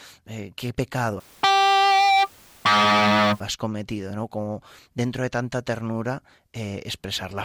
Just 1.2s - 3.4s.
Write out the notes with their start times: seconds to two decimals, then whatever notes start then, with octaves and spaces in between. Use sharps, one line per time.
1.44 G4
2.66 G#2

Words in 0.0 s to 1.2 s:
Eh, ¿Qué pecado